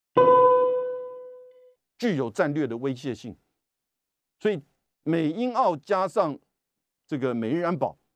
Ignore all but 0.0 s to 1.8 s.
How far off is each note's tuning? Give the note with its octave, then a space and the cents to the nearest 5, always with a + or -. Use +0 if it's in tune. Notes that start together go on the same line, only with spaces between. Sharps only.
B4 +30